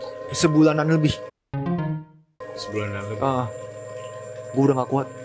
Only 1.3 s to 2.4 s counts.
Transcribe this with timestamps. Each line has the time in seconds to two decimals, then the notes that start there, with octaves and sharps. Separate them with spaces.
1.54 C#3
1.66 F3
1.78 D#3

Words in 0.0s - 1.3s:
sebulanan lebih.